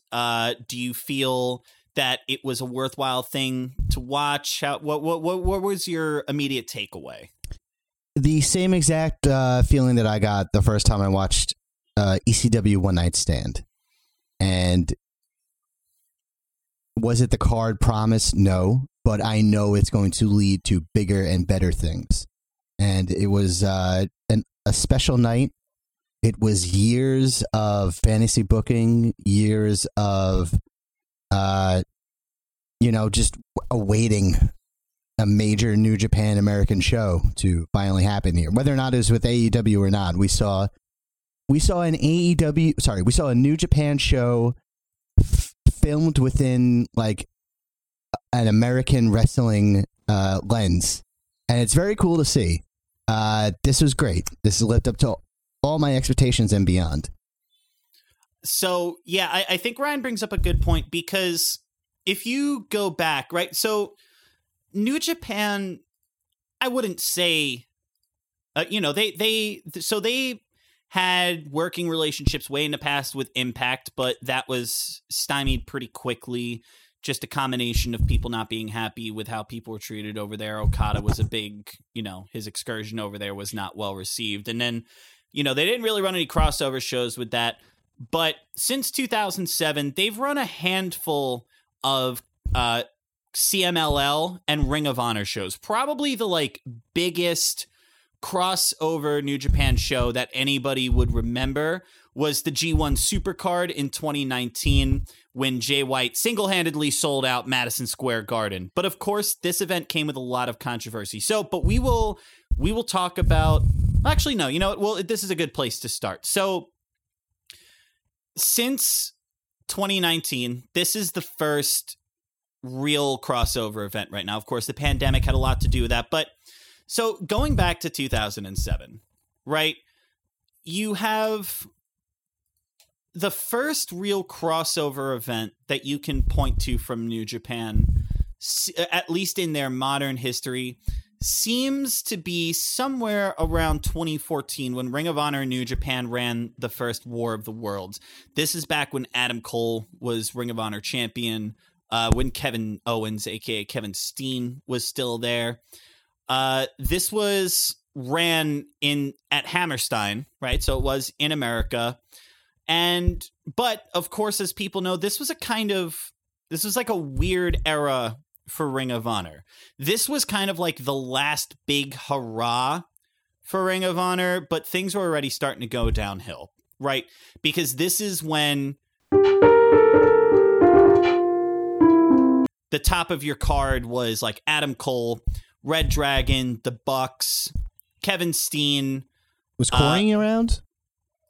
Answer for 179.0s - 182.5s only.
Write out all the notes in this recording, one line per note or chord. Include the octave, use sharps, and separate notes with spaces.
G4
A#4
A4
A#4
A4
G4
F4
G4
F4
E4
C4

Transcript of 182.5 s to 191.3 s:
the top of your card was like Adam Cole, Red Dragon, the Bucks, Kevin Steen. Was Cornette uh, around?